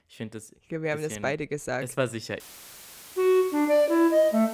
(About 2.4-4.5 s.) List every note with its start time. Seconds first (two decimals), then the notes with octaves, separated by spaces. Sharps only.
3.16 F#4
3.52 D4
3.69 D5
3.89 E4
4.11 D#5
4.32 A3